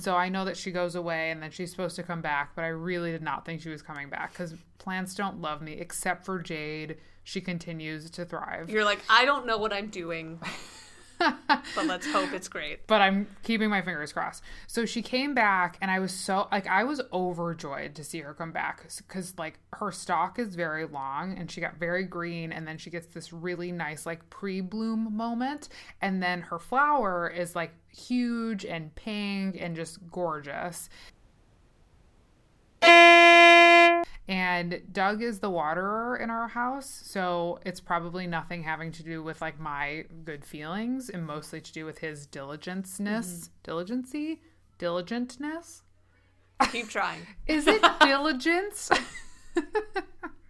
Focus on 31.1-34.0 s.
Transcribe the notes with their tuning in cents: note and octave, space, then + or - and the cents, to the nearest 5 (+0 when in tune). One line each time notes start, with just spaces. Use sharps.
F4 -35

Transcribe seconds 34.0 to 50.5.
And Doug is the waterer in our house, so it's probably nothing having to do with like my good feelings and mostly to do with his diligenceness, mm-hmm. diligency, diligentness. keep trying Is it diligence?